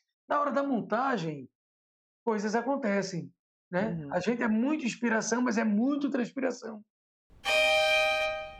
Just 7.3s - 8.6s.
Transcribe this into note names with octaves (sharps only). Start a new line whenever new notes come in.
D#5 G5